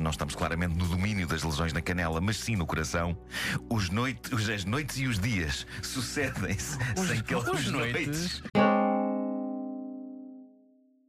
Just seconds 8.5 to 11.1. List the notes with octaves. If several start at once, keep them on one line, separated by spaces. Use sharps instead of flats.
G#3 C4 D4 C#5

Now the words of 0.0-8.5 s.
Nós estamos claramente no domínio das lesões na canela, mas sim no coração. Os noite, os- as noites e os dias sucedem-se sem que ele. Os noites.